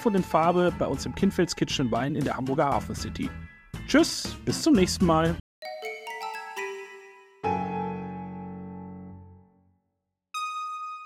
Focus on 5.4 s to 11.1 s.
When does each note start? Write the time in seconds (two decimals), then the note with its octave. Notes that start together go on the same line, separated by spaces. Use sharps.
5.62 D#5 F#5
5.82 A4 F5 C#7 D7
6.07 A#5 B6
6.21 G5 A5 E6
6.34 G#6 E7
6.57 G4 B5 A#6 B6 D7 D#7
7.43 F#1 A4 G5 G#5 D#7
10.34 D#6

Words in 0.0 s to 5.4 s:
und in Farbe bei uns im Kindfelds Kitchen Wein in der Hamburger Hafen City. Tschüss, bis zum nächsten Mal.